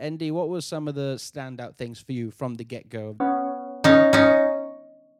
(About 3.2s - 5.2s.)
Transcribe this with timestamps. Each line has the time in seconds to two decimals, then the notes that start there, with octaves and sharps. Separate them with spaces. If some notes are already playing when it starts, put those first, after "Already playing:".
Already playing: B3 C#4
3.84 C#4 D#4
4.13 C#4 D#4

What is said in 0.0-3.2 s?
Andy, what were some of the standout things for you from the get go of